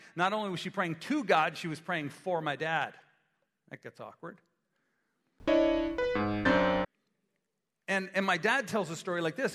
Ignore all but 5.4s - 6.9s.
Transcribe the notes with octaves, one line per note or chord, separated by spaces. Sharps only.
D4 E4 C#5 D#5
B4
G#2
F#2 C4 D4 G6 A6